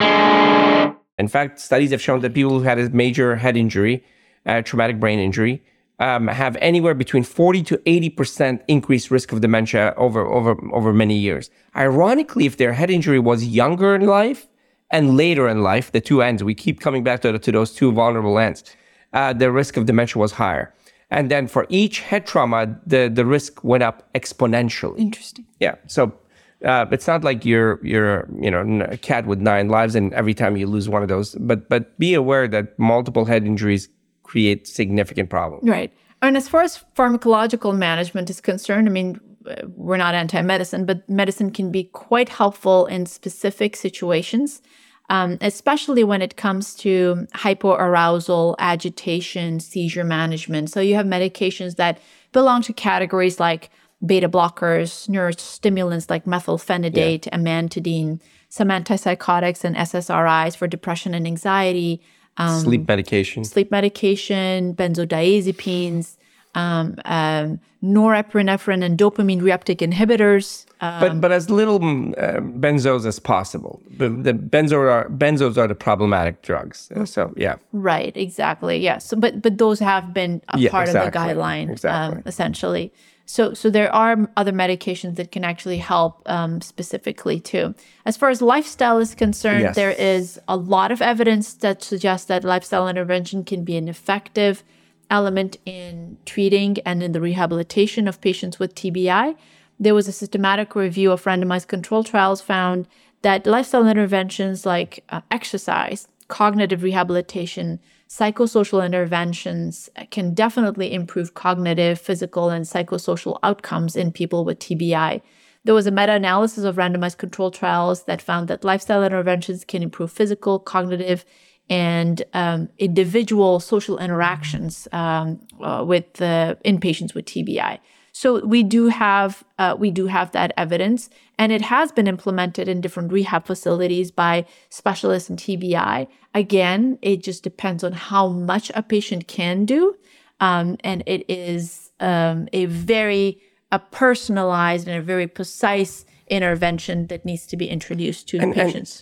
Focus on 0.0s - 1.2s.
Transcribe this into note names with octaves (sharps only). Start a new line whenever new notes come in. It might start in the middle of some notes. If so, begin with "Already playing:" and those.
D3 G#3